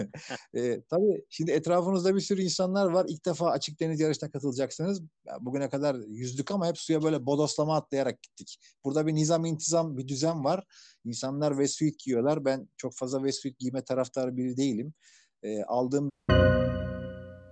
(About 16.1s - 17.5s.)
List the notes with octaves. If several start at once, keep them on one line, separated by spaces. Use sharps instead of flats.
C2 F#2 B2 C5 D#5 F#6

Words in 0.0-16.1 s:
e, tabii şimdi etrafınızda bir sürü insanlar var. İlk defa açık deniz yarışına katılacaksınız. Bugüne kadar yüzdük ama hep suya böyle bodoslama atlayarak gittik. Burada bir nizam intizam bir düzen var. İnsanlar vesuit giyiyorlar. Ben çok fazla vesuit giyme taraftarı biri değilim e, aldığım